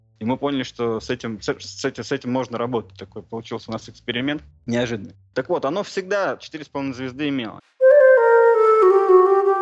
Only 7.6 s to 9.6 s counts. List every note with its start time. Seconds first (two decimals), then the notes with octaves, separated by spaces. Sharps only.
7.81 C5
7.91 D5
8.00 C5
8.17 A#4
8.54 A4
8.82 F#4
8.90 G4
9.08 F#4
9.26 G4
9.44 G4